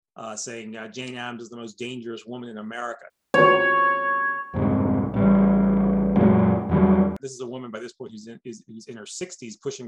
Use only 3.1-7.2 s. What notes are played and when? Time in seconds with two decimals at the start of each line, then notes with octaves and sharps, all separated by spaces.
3.34 C#5
4.54 C2 F2 G#2
5.14 A1 G3
6.17 F#2 A#2 F#3 G#3
6.69 E2 F#3 G3